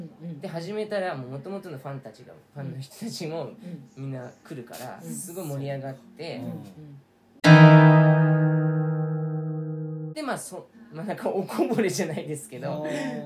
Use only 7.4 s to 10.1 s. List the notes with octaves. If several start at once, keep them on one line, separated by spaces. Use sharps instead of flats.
D#3 E3 D#4 B5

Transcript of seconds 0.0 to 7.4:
で始めたらもともとのファンたちがファンの人たちもうん。みんな来るからうん。すごい盛り上がって、うん。